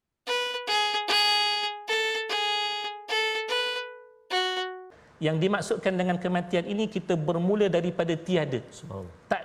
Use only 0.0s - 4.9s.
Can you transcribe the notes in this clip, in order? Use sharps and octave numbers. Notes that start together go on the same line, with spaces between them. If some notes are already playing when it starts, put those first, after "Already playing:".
B4
G#4
G#4
A4
G#4
A4
B4
F#4